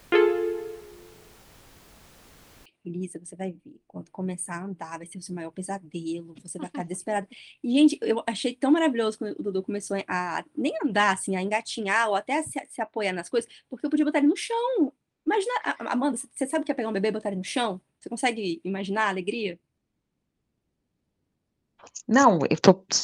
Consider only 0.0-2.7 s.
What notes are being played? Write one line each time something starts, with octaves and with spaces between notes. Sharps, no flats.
F4 G#4 A4